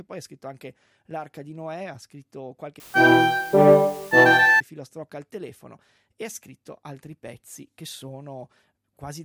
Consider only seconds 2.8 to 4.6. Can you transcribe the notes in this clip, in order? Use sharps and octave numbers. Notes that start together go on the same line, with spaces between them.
B2 E3 G5
D3 G3
B2 E3 A5
G5
A5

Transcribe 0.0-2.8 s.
poi ha scritto anche L'Arca di Noè, ha scritto qualche